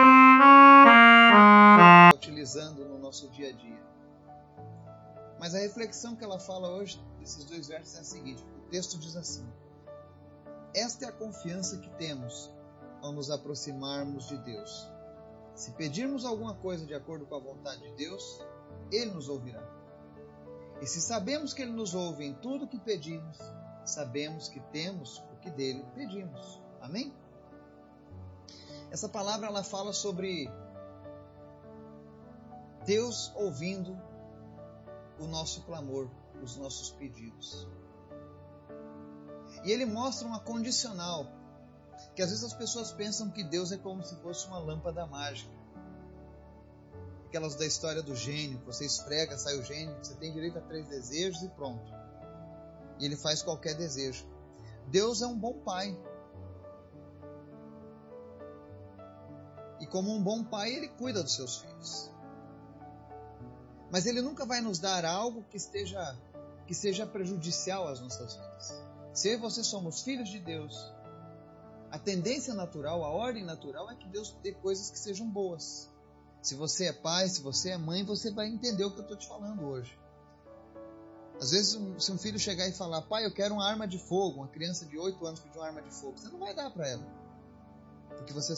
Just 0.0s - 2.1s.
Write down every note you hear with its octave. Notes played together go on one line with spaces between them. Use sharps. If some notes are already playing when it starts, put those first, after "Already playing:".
Already playing: C4
C#4
A#3
G#3
F3